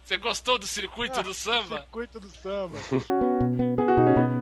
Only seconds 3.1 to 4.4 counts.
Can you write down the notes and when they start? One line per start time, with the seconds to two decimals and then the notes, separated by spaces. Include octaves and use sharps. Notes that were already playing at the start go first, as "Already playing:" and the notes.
Already playing: C#4 F#4
3.21 B3
3.41 B2
3.59 B3
3.78 B3 G#4
3.88 F#4
3.97 B2 D#4
4.06 C#4
4.16 B2 B3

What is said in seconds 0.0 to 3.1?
você gostou do circuito do samba? Circuito do samba.